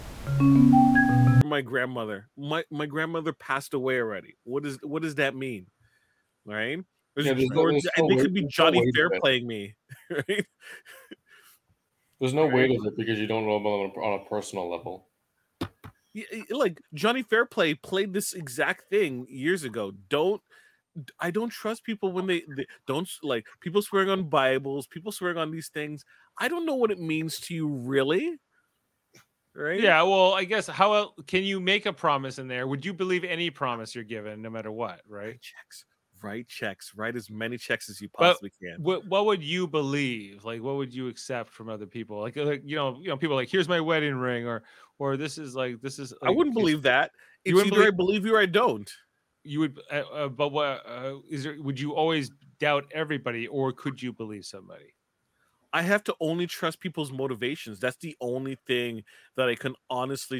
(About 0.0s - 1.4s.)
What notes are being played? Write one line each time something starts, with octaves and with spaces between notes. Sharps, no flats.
C#3
C#4
B3
G5
G#6
B2
C3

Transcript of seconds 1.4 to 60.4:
my grandmother my my grandmother passed away already what does what does that mean right yeah, there's, or, there's and it could be johnny fair playing me right there's no weight of it because you don't know about on a personal level yeah, like johnny fairplay played this exact thing years ago don't I don't trust people when they, they, don't like people swearing on Bibles, people swearing on these things. I don't know what it means to you, really. Right? Yeah. Well, I guess how can you make a promise in there? Would you believe any promise you're given, no matter what? Right? Checks. Write checks. Write as many checks as you possibly but can. What What would you believe? Like, what would you accept from other people? Like, like you know, you know, people like, here's my wedding ring, or or this is like, this is. Like, I wouldn't believe that. It's either believe- I believe you or I don't you would uh, uh, but what uh, is there would you always doubt everybody or could you believe somebody i have to only trust people's motivations that's the only thing that i can honestly